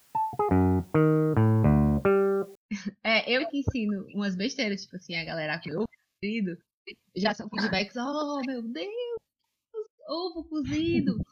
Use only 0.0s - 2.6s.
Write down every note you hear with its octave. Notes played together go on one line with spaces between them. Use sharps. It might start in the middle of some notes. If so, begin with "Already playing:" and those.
A5
G#4
F#2
D#3
A2
D2
G3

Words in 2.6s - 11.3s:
É, eu que ensino umas besteiras, tipo assim, a galera que eu já são feedbacks, oh meu Deus, ovo cozido,